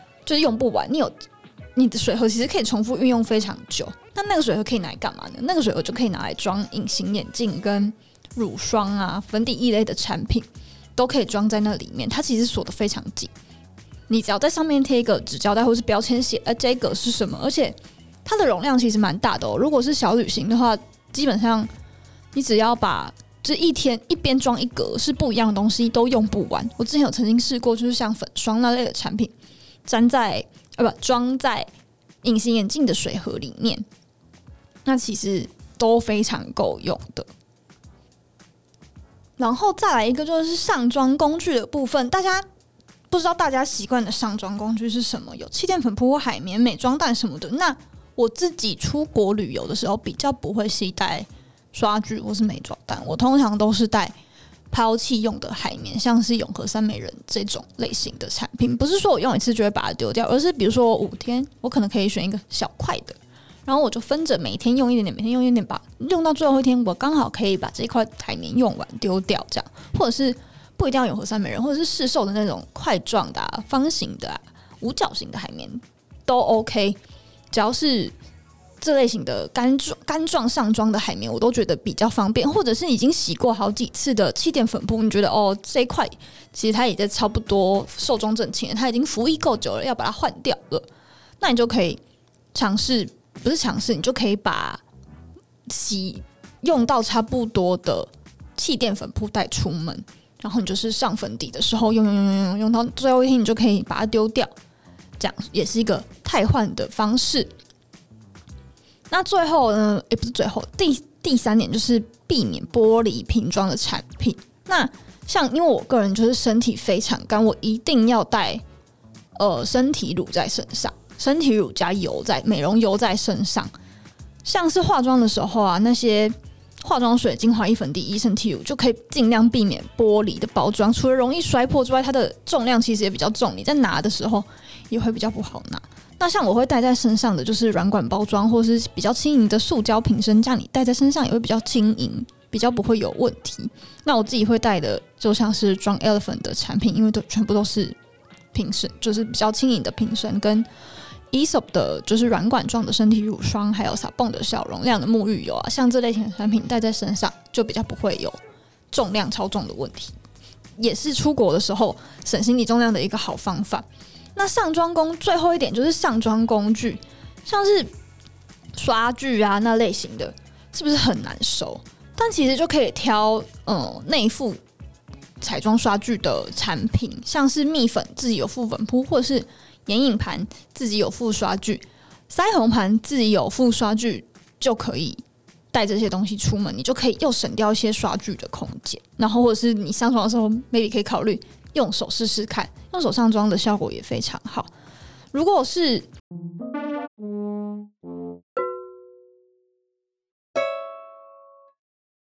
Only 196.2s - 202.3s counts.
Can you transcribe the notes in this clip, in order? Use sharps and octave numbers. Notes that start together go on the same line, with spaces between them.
E3 F3
A#3 C4 D#5
D4
C4 B4 F5
G#3
F2
F#4 B4
C#5 E5